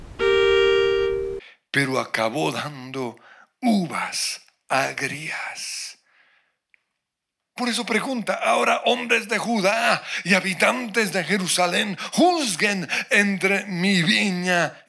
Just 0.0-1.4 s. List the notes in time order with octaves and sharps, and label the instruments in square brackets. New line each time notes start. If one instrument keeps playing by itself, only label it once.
[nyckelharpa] G4 A#4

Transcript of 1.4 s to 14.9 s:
pero acabó dando uvas agrias. Por eso pregunta, ahora hombres de Judá y habitantes de Jerusalén, juzguen entre mi viña